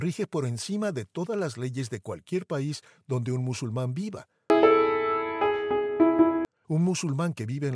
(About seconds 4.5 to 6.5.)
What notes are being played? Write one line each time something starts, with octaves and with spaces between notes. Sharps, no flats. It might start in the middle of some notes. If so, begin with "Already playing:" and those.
Already playing: E4 G#4
A4
G#4
G#4
E4
E4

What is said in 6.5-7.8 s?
Un musulmán que vive en